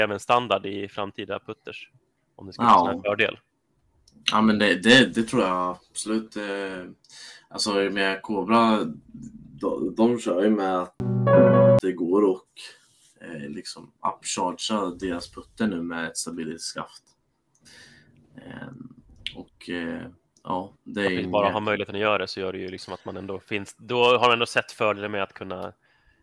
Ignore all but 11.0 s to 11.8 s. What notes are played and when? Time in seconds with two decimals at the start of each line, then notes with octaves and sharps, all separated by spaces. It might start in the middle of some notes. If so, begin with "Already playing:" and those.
Already playing: B2 G3
11.27 C#5
11.33 B2 G3 B4
11.46 B4
11.53 C#5